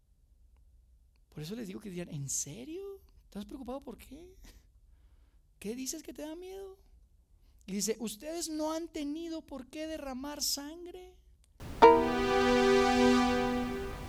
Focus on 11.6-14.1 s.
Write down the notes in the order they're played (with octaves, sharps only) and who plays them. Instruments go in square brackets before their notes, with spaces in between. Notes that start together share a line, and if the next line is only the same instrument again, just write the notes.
[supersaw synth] B3 G4 [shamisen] E4 A#4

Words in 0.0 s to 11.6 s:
Por eso les digo que digan, ¿en serio? ¿Estás preocupado por qué? ¿Qué dices que te da miedo? Y dice, ustedes no han tenido por qué derramar sangre